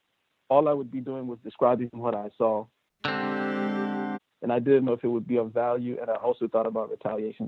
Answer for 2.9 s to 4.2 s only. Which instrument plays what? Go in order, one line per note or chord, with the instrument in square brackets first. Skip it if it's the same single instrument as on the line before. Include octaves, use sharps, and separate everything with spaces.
[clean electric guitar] D3 C4 [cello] G#3 G4